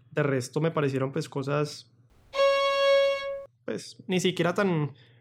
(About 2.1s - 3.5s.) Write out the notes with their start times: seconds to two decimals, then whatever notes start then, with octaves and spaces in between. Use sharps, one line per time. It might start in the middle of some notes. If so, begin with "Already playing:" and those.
2.34 C#5